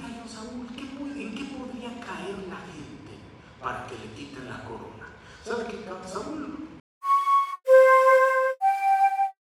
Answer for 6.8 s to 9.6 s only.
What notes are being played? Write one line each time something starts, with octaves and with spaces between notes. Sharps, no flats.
C#6
C5
G5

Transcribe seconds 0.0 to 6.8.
cayó Saúl? ¿En qué podría caer la gente para que le quiten la corona? ¿Sabe qué? Saúl